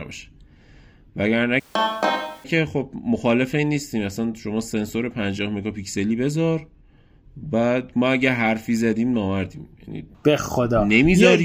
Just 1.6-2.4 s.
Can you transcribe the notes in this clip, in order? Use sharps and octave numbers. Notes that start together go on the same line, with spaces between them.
A3
C4 D#4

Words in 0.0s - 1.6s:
باشه. وگرنه